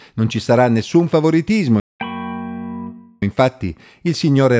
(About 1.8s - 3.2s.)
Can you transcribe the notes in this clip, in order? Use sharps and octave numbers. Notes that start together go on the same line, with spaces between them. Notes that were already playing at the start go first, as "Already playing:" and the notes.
F#2 F#3 A#3 G5 B5 C#6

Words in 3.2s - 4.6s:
infatti il Signore